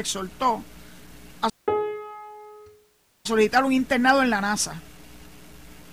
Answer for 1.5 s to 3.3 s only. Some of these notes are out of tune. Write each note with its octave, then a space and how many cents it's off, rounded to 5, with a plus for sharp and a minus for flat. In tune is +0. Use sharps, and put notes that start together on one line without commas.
G#4 +25